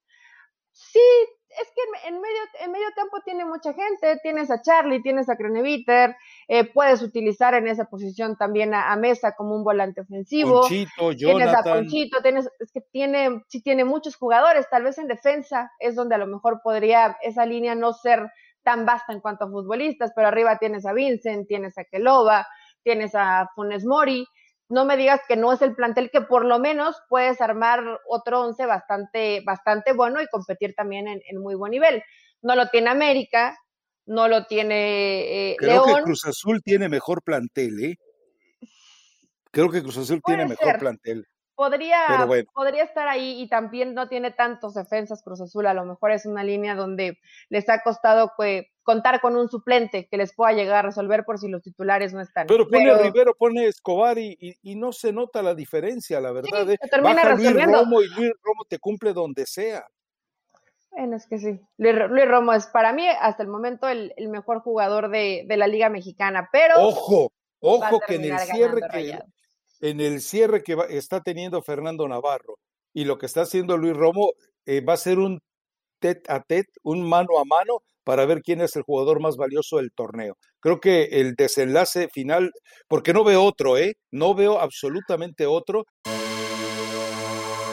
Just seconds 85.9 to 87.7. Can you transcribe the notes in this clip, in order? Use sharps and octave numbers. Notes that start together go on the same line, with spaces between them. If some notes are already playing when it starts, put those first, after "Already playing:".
A2 A3 C#5 C6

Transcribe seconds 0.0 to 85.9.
Sí, es que en medio, en medio tiempo tiene mucha gente, tienes a Charlie, tienes a Croneviter, eh, puedes utilizar en esa posición también a, Mesa como un volante ofensivo. Tienes a Ponchito, tienes, es que tiene, sí tiene muchos jugadores, tal vez en defensa es donde a lo mejor podría esa línea no ser tan vasta en cuanto a futbolistas, pero arriba tienes a Vincent, tienes a Kelova, tienes a Funes Mori, no me digas que no es el plantel que por lo menos puedes armar otro once bastante, bastante bueno y competir también en, muy buen nivel. No lo tiene América, no lo tiene eh, Creo que Cruz Azul tiene mejor plantel, ¿eh? Creo que Cruz Azul tiene mejor plantel. Podría, podría estar ahí y también no tiene tantos defensas Cruz Azul. A lo mejor es una línea donde les ha costado pues, contar con un suplente que les pueda llegar a resolver por si los titulares no están. Pero pone a Rivero, pone Escobar y, y, no se nota la diferencia, la verdad. ¿eh? termina Baja Luis Romo y Luis Romo te cumple donde sea. Bueno, es que sí. Luis, Romo es para mí hasta el momento el, mejor jugador de, de, la Liga Mexicana, pero... Ojo, ojo que en el cierre que, en el cierre que está teniendo Fernando Navarro y lo que está haciendo Luis Romo eh, va a ser un tet a tet, un mano a mano para ver quién es el jugador más valioso del torneo. Creo que el desenlace final, porque no veo otro, ¿eh? No veo absolutamente otro.